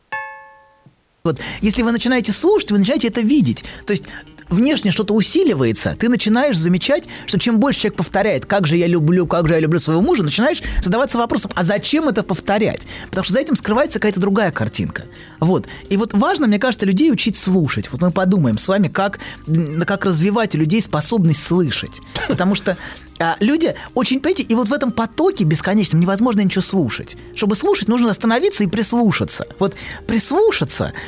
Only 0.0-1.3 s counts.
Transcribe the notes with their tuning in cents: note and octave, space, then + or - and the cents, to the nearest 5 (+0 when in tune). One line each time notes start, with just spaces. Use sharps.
C#5 -30 A5 -25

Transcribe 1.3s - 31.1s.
Вот если вы начинаете слушать, вы начинаете это видеть. То есть внешне что-то усиливается, ты начинаешь замечать, что чем больше человек повторяет, как же я люблю, как же я люблю своего мужа, начинаешь задаваться вопросом, а зачем это повторять? Потому что за этим скрывается какая-то другая картинка. Вот. И вот важно, мне кажется, людей учить слушать. Вот мы подумаем с вами, как, как развивать у людей способность слышать. Потому что а, люди очень, понимаете, и вот в этом потоке бесконечном невозможно ничего слушать. Чтобы слушать, нужно остановиться и прислушаться. Вот прислушаться,